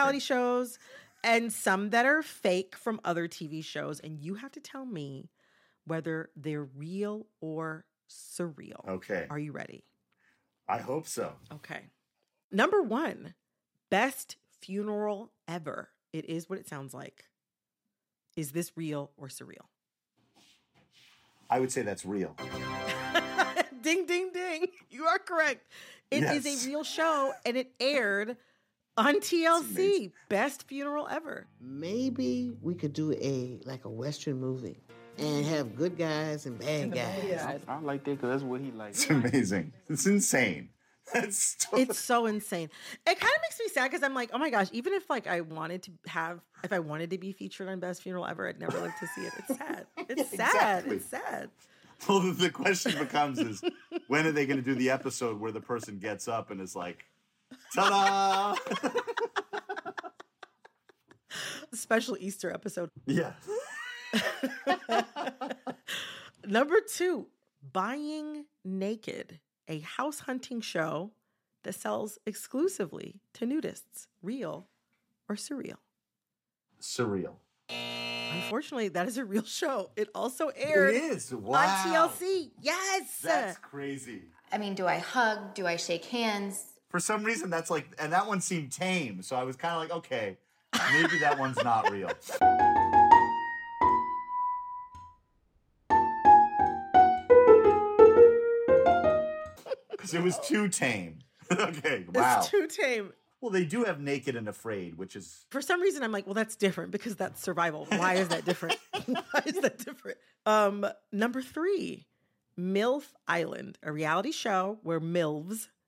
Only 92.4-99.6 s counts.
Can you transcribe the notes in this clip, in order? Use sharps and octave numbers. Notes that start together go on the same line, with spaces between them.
F#5
G#5
A5
G#5
A#5
B5
A5
G#5
G5
F#5
B4
A4
G#4
A4
A#4
C5
F5
D#5